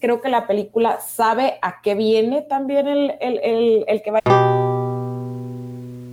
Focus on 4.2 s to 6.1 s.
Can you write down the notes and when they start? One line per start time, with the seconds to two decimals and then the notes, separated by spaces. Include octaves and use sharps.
4.26 B2 G4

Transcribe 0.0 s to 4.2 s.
Creo que la película sabe a qué viene también el, el- el- el que va